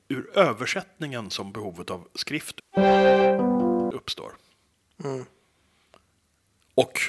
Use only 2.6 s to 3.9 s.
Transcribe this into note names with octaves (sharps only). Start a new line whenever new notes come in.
G3 G4 C5 G5
B3
F4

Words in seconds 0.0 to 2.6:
ur översättningen som behovet av skrift